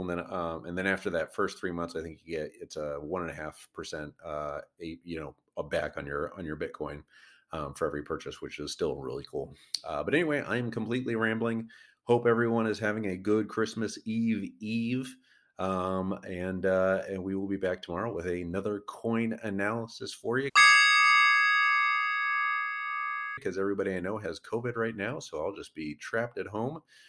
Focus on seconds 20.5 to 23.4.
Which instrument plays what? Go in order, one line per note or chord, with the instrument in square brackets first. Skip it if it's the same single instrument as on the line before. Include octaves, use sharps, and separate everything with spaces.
[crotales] D6 D#6 G#6 C7 C#7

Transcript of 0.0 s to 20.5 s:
And then, um, and then after that first three months, I think you get it's a one and a half percent, uh, you know, a back on your on your Bitcoin um, for every purchase, which is still really cool. Uh, but anyway, I'm completely rambling. Hope everyone is having a good Christmas Eve Eve. Um, and uh, and we will be back tomorrow with another coin analysis for you